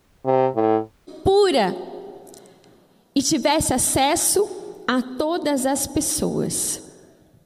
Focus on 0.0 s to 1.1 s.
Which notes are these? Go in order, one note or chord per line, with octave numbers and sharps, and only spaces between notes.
C3
A2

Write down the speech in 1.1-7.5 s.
pura e tivesse acesso a todas as pessoas.